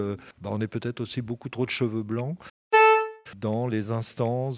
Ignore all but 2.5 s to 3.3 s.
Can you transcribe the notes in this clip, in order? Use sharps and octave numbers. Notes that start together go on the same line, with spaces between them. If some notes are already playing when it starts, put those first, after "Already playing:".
A4